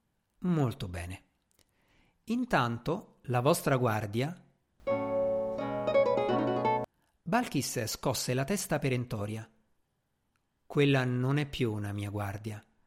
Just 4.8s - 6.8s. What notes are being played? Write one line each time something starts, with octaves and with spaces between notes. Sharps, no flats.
A2 F#3 A3 C#4 C#5
B2 G#3 C#4 D#5
D#5
C#5
B4
G#4
B2 A3 C#4 F#4
D#4
F#4
G#4
A4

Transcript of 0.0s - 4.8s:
Molto bene. Intanto la vostra guardia.